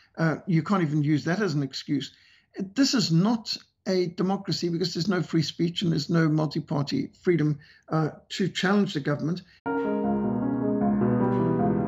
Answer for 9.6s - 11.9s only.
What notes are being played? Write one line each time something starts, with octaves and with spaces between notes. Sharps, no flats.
C#4 A#4
G#3
C#2
B2
C#4
G#3
C#2
B2
G3
E3
C#2